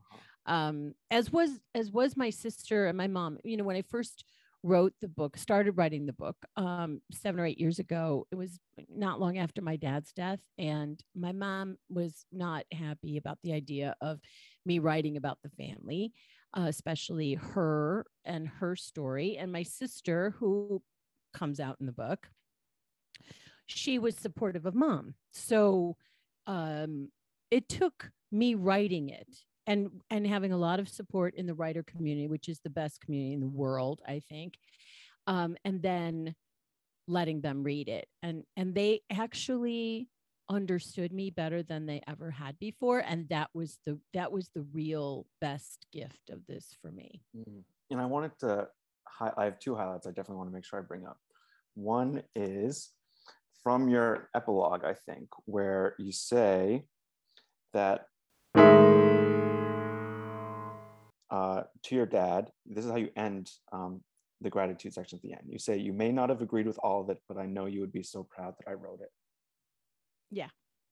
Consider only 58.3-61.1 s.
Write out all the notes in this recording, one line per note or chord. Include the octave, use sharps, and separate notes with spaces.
A2 D#3 G#3 E5